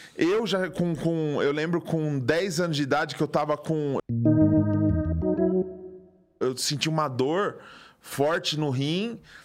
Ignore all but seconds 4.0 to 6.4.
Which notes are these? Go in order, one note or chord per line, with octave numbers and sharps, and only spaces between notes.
A#2
D#3 D#4
G#2
G#2
D#3
E2
E2
F#3 D#4
F#3 E4